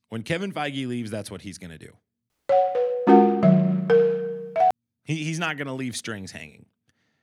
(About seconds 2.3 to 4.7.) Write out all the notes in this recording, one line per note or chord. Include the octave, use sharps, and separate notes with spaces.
C#5 F#5
B4
G#3 C#4 F4 F#4 A#4 F#5
D#3 F#3 E5
A#4
E5 F#5